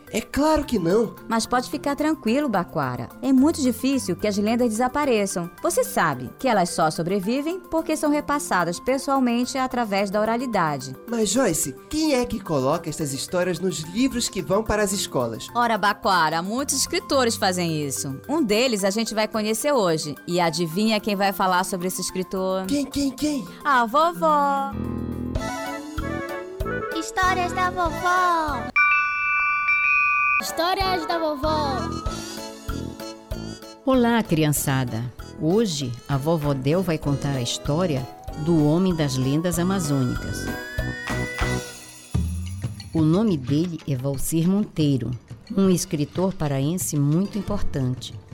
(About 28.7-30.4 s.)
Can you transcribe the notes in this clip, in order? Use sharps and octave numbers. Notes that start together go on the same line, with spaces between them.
D6 F#6 D7
E7
D6 F#6
D7
D#7